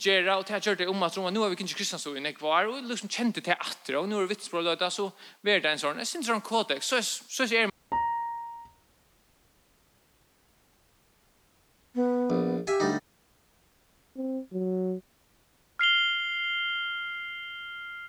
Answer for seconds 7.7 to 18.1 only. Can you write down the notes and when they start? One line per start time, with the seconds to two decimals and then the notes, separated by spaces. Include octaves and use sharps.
7.92 A#5
11.95 B3
12.30 A#1
12.67 G4 E5 F5 G#5
12.80 D2 G3 D#4
14.17 C4
14.53 F#3
15.79 F6 C7 F7 G7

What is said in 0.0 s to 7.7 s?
gjøre, og det har gjort det om at nå har vi ikke kristne så inne kvar, og liksom kjente til etter, og nå er det vittspråk, og så var det en sånn, jeg synes det er en kodex, så, så er